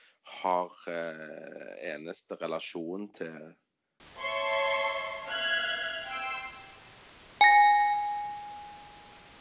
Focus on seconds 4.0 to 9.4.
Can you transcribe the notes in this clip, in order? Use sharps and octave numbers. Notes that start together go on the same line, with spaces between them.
C#5 E5 A5 C6 C#6
E5 F5 F6 F#6 G#6
G5 C6 E6
G#5 A#6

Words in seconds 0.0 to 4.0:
har uh, eneste relasjon til,